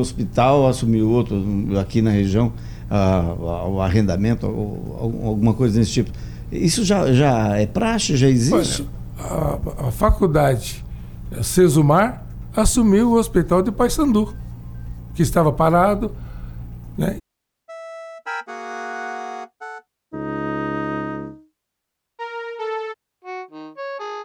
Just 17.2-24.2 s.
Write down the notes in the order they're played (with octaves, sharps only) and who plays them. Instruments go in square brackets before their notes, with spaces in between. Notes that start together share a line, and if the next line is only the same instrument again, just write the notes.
[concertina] E5
A#4 G5 G#5 B5 E6
A#3 F#4 G#4 F#5
A4 F#5
[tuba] C#2 [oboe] D#4
[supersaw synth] A#4
A4
[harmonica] F#4
D#3
C#5
G#4 A5